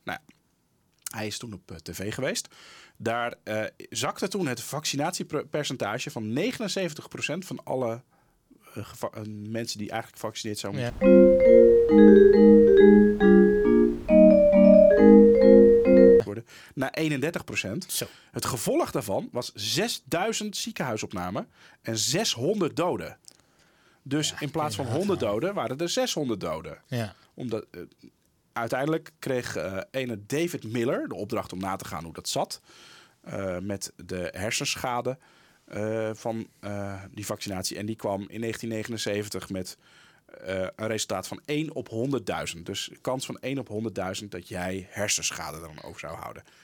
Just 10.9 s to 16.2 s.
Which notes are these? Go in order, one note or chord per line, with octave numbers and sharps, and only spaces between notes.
G3 C4 F4 C5
C5
A#3 F4 A#4
G#3 D#4 A#4
G#4
G4
G#4
G#3 D#4 A#4
G4
G#3 D#4 G#4
G3 D4 F4 G#4
A#3 D4 F4
G3 A#3 D#4 D#5
D5
G3 A#3 D4 D5
D#5
D5
G#4
G#3 C4 D#4 A#4
C5
G#3 C4 F4 A#4
G3 C4 F4 C5
A#4